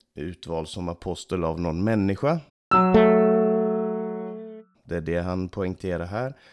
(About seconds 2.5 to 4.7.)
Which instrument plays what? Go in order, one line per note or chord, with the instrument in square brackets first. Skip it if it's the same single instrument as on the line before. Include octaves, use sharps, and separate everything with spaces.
[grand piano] F#3 E6
[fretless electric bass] A3